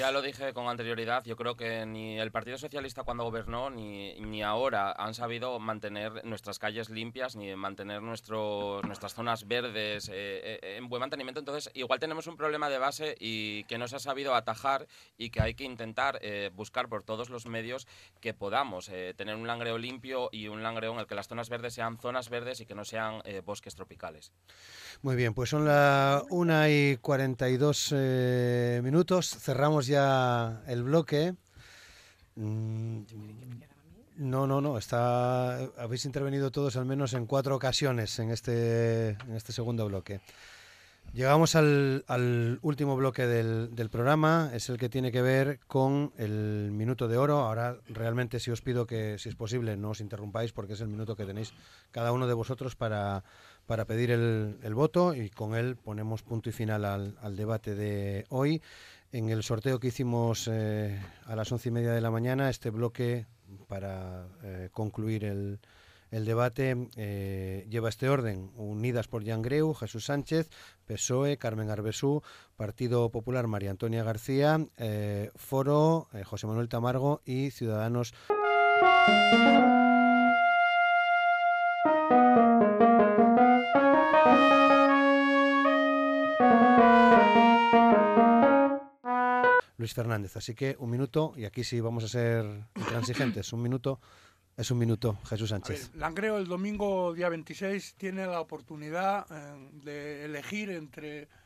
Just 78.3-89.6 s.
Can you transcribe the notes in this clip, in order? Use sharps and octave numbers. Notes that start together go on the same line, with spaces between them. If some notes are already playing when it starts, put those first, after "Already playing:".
Already playing: G#4
F5
F#4 F5
G#3
A#3
C#4
B3 F5
D#4 D#5
B3
A#3
G#3
A#3
G#3
A#3
B3 F5
C#4 C#5
D#4
D#4 D#5
B3
C#4
C#4
C#4
C#5
D#5
B3 C#5
A#3
B3
A#3 B4
A#3
G#3 A#4
A#3
A#3
G#3 D#4
A#3
C#4
B3
B4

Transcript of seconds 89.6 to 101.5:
Luis Fernández. Así que un minuto, y aquí sí vamos a ser intransigentes, un minuto. Es un minuto, Jesús Sánchez. Ver, Langreo el domingo día 26 tiene la oportunidad eh, de elegir entre